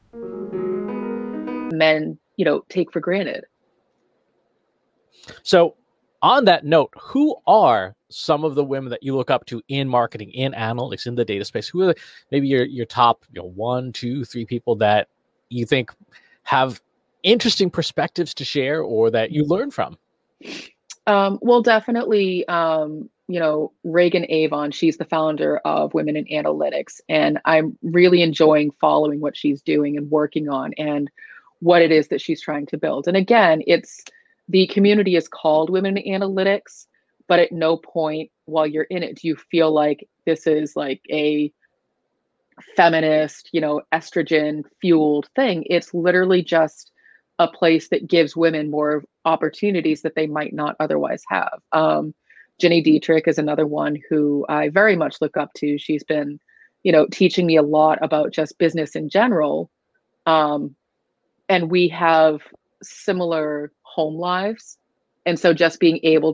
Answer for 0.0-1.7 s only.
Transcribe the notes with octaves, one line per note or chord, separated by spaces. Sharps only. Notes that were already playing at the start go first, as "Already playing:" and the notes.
A#3
F#3
G#3
F#3
F#3
G#3
G#3
B3
A#4
D#4
B3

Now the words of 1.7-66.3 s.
men you know take for granted. So on that note, who are some of the women that you look up to in marketing, in analytics, in the data space? Who are maybe your your top, you know, one, two, three people that you think have interesting perspectives to share or that you learn from? Um, well, definitely, um, you know, Reagan Avon. She's the founder of Women in Analytics, and I'm really enjoying following what she's doing and working on, and what it is that she's trying to build. And again, it's the community is called Women in Analytics, but at no point while you're in it do you feel like this is like a feminist, you know, estrogen fueled thing. It's literally just a place that gives women more opportunities that they might not otherwise have. Um, Gini Dietrich is another one who I very much look up to. She's been, you know, teaching me a lot about just business in general. Um, and we have similar home lives. And so just being able